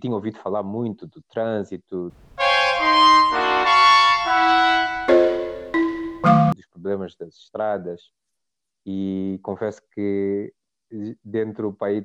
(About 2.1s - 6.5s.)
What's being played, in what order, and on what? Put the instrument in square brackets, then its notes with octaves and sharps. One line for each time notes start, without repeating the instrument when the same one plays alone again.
[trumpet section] C5 C#5 F5 G5 G#5 C6
D#4 C6
A#3 D4 E4 F#4
F5 A5 B5 C#6
E4 F#5
[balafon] C4 F4 A4 C5 C#5 D#5
E4
D#3 F#3 A3 F5 D6